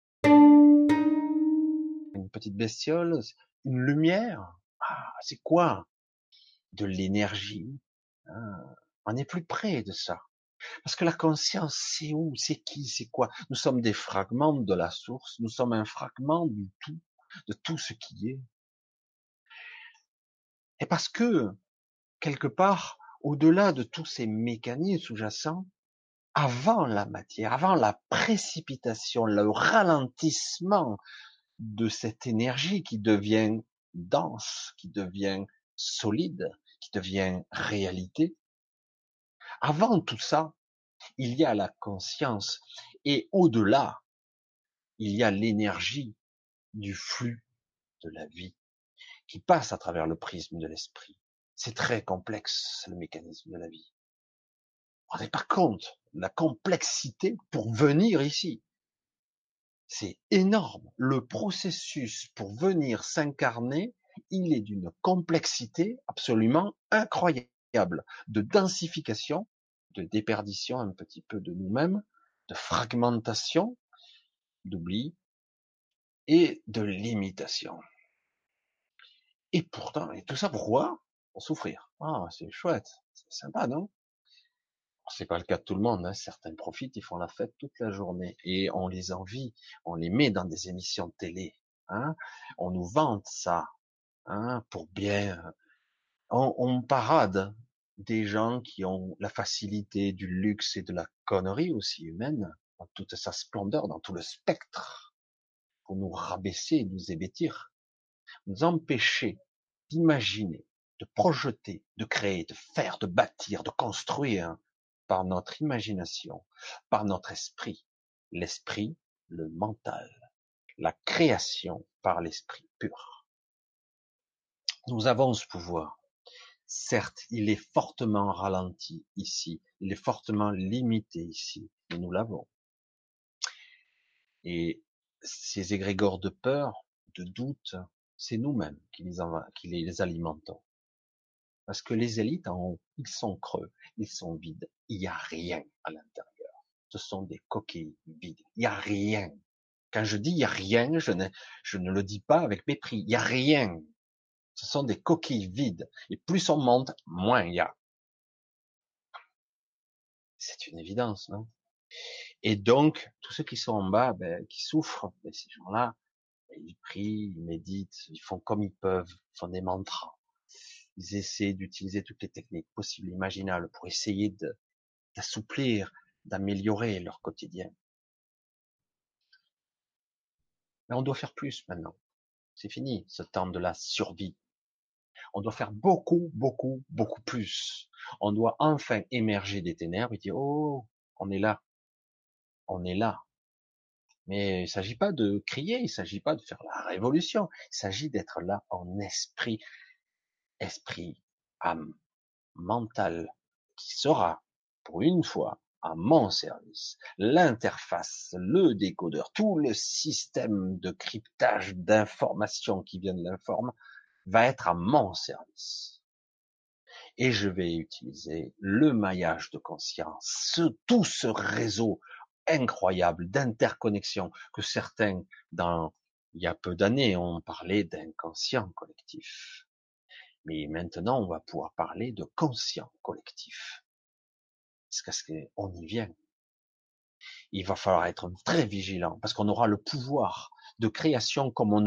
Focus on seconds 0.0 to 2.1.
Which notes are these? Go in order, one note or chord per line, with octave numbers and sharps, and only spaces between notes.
D4
D#4